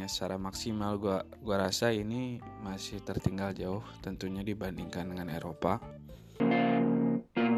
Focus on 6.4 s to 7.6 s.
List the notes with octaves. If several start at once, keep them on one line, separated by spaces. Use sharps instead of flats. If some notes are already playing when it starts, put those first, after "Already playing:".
Already playing: C#3 F3 A#3
F4
B2 A#3 F4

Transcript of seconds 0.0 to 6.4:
secara maksimal. Gua gua rasa ini masih tertinggal jauh tentunya dibandingkan dengan Eropa.